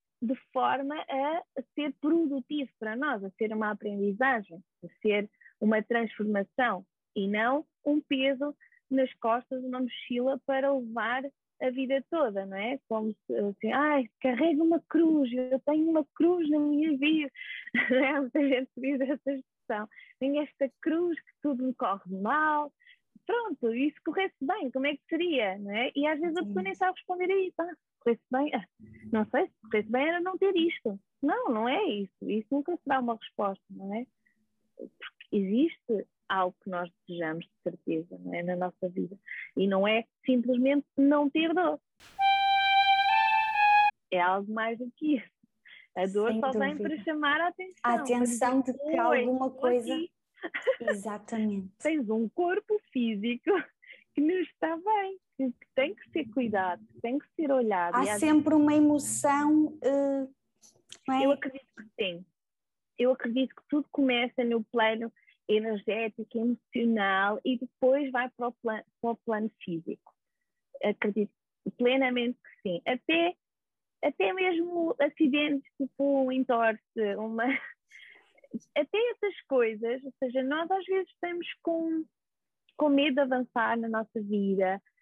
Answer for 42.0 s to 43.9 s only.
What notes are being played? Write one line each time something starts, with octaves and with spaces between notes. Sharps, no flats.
G5
A5
G#5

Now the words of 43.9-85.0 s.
é algo mais do que isso. A dor Sem só dúvida. vem para chamar a atenção. A atenção de que alguma coisa. Aqui. Exatamente. Tens um corpo físico que não está bem, que tem que ser cuidado, que tem que ser olhado. Há sempre uma emoção. Uh, é? Eu acredito que sim. Eu acredito que tudo começa no plano energético, emocional e depois vai para o, plano, para o plano físico. Acredito plenamente que sim. Até, até mesmo acidentes tipo um entorse, uma. Até essas coisas, ou seja, nós às vezes estamos com, com medo de avançar na nossa vida,